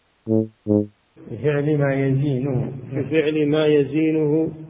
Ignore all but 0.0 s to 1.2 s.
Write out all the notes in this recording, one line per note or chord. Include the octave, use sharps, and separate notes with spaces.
A2
G#2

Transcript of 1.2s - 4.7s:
بفعل ما يزينه. بفعل ما يزينه